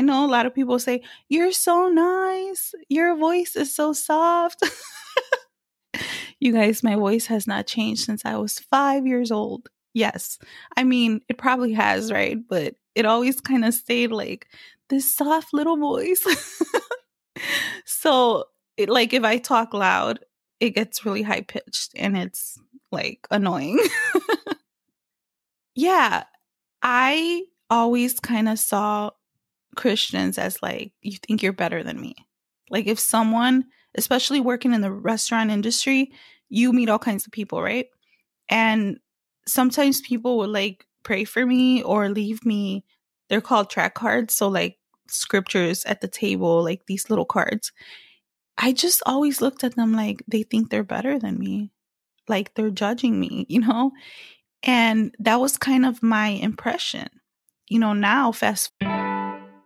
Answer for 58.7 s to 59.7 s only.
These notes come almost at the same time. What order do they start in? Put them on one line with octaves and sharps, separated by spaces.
G3 E4 A4 D4 B4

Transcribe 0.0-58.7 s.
know a lot of people say, You're so nice. Your voice is so soft. you guys, my voice has not changed since I was five years old. Yes. I mean, it probably has, right? But it always kind of stayed like this soft little voice. so, it, like, if I talk loud, it gets really high pitched and it's like annoying. yeah, I always kind of saw Christians as like, you think you're better than me. Like, if someone, especially working in the restaurant industry, you meet all kinds of people, right? And sometimes people would like pray for me or leave me, they're called track cards. So, like, scriptures at the table, like these little cards. I just always looked at them like they think they're better than me. Like they're judging me, you know? And that was kind of my impression. You know, now fast